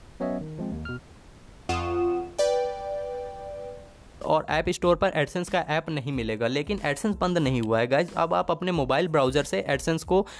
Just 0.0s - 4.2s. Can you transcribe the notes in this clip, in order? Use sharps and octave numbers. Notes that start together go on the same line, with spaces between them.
F#3 B3 C#4 C#5 D#5 E5
D#3
F3 G#3 C4
D#2
B2 F6
F2 F4 F#5 C#6 D#6 E7
B4 D5 G5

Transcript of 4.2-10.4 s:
और ऐप स्टोर पर एडसेंस एडसेंस का ऐप नहीं मिलेगा, लेकिन एडसेंस बंद नहीं हुआ है गाइज़ अब आप अपने मोबाइल ब्राउज़र से एडसेंस को